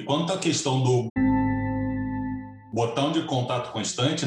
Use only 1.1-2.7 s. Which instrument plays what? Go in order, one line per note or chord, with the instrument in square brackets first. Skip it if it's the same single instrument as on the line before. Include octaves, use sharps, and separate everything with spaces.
[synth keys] G1 G#2 C4 A5 A6 B6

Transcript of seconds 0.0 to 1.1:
quanto à questão do